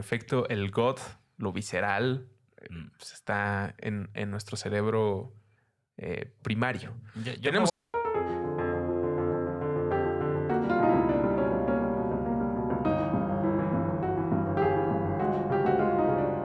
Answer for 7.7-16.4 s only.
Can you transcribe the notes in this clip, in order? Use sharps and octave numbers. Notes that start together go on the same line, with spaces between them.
A#4
A4
F2 G#4
F3
D3
F2
F2
F3
D3
F2
F2
F3
D3
F2
F2 G4
F3
D3
F2
A#3 F#4
G3
F4
B2 D#4
E4
C#2
A#3 D4
G3
B2 C#4
C#2
A#3 C#4
G3
B2
C#2
A#3
G3
B2
C#2
G1 D#4
E3
G2
G1
G1 E4
E3
G2
G1
G1 F#4
E3
G2
G1
G4
G1 G#4
E3
G2
G1
G#3 F#4
F3
C#3 G4
D2 F#4
G#3 F4
F3 D#4
C#3
D4